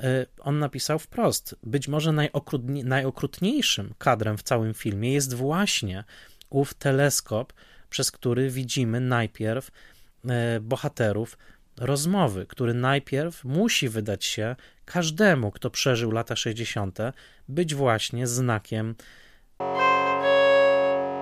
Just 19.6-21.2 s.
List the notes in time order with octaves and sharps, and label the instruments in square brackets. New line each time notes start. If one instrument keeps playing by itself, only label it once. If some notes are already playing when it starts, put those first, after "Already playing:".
Already playing: [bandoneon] F#2 C#3 F#3
[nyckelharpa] C5
C#5